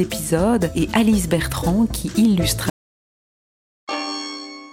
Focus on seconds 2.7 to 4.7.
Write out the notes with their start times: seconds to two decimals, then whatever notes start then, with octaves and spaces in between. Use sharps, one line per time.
3.89 C3 D4 G4 C#6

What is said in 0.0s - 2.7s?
épisodes, et Alice Bertrand, qui illustre